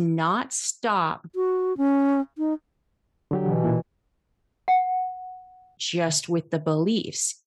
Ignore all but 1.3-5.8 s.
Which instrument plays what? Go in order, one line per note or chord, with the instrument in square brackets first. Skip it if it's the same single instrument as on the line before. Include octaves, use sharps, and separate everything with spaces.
[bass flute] F#4
C#4
D#4
[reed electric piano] D3 F#3 G4
[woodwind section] B2 E3
[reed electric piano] A#2 E4
[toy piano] F#5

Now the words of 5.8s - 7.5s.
just with the beliefs.